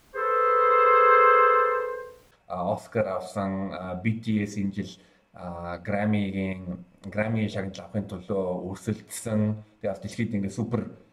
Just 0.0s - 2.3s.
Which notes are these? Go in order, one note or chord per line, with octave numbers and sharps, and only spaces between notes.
G#4 A4 B4 C5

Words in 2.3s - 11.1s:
Оскар авсан BTS энэ жил Grammy-гийн Grammy шагнал авахын төлөө өрсөлдсөн. Тэгээд дэлхийд ингээ супер